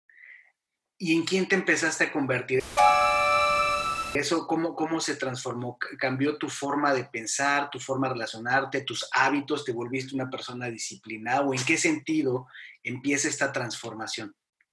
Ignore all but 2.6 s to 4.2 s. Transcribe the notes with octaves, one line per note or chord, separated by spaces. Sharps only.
D5 F#5 G#5 D6 E6